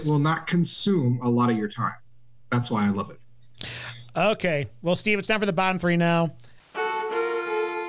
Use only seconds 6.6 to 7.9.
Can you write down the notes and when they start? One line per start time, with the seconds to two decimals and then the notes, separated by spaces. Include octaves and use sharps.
6.75 F#4 A4
7.11 F4 A#4
7.47 A4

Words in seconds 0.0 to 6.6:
It will not consume a lot of your time. That's why I love it. Okay. Well, Steve, it's time for the bottom three now.